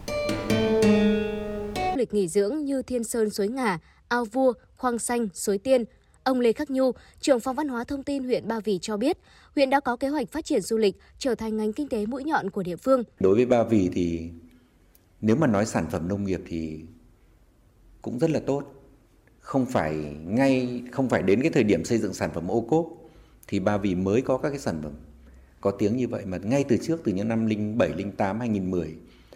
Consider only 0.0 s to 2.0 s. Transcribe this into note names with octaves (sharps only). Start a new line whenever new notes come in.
D5
G2
A3
G#3
F#4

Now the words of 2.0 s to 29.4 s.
lịch nghỉ dưỡng như Thiên Sơn Suối Ngà, Ao Vua, Khoang Xanh, Suối Tiên. Ông Lê Khắc Nhu, trưởng phòng văn hóa thông tin huyện Ba Vì cho biết, huyện đã có kế hoạch phát triển du lịch trở thành ngành kinh tế mũi nhọn của địa phương. Đối với Ba Vì thì nếu mà nói sản phẩm nông nghiệp thì cũng rất là tốt. Không phải ngay không phải đến cái thời điểm xây dựng sản phẩm ô cốp thì Ba Vì mới có các cái sản phẩm có tiếng như vậy mà ngay từ trước từ những năm 07, 08, 2010